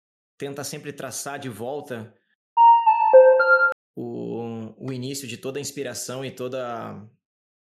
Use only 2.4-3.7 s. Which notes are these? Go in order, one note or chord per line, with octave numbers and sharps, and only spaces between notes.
A#5
A5
C5
F6